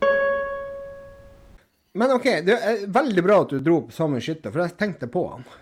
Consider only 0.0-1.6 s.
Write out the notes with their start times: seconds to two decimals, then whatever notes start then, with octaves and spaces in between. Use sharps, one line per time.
0.02 C#5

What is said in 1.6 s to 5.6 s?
Men OK, det er veldig bra at du dro på samme skytte, for jeg tenkte på han